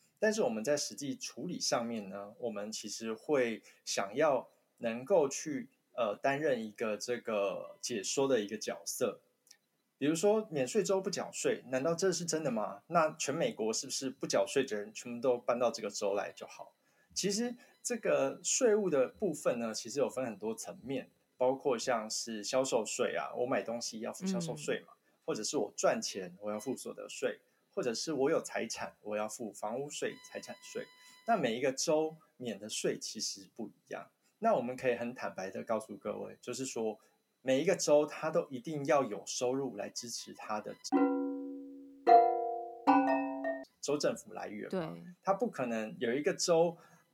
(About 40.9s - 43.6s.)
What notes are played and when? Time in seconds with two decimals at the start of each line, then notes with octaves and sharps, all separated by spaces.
40.92 C#4 F4 F#4 B4
42.07 F4 A#4 B4 D#5 F5 F#5
42.87 C#4 C5 G5 G#5 A#5 B5
43.07 E5 A#5
43.44 E5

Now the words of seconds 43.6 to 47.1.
州政府来源。对，它不可能有一个州，